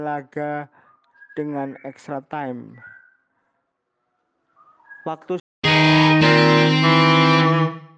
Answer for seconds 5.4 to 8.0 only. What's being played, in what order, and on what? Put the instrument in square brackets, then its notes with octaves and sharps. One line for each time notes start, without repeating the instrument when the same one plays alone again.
[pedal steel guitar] D#3 [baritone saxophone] D#4 [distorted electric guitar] G#4 B4
[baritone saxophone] A#2 [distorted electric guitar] C4
[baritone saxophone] E3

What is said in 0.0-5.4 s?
laga dengan extra time. Waktu